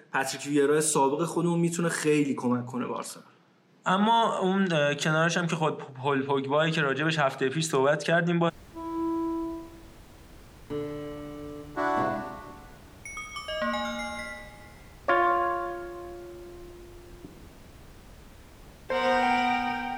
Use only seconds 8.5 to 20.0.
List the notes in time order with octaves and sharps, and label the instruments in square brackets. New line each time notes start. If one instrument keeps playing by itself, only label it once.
[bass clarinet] E4
[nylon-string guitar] D3
[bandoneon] D4 E4 F#4
[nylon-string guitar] G2 C3 G#3
[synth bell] C#7
D#6
D6
D#5
A#3
G#5
F6
C7
B6
[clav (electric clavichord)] F4 C#5
[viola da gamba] B3 A#4 [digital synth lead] C5
[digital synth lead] G5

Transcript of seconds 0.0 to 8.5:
پاتریک ویرا سابق خودمون می‌تونه خیلی کمک کنه بارسا. اما اون کنارش هم که خود پول پوگبایی که راجبش هفته پیش صحبت کردیم با